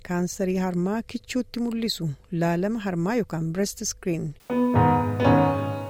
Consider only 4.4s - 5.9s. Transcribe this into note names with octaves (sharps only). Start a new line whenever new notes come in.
B3
G#2 D#3 B3
B3
G#2 D#3 C#4